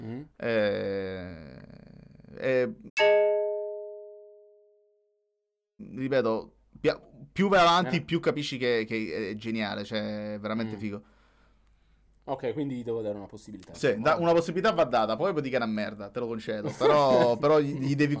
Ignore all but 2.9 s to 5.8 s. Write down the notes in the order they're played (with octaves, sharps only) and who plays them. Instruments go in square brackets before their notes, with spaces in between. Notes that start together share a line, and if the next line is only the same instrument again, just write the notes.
[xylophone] G#4 D#5 A5 G#6 C#7 E7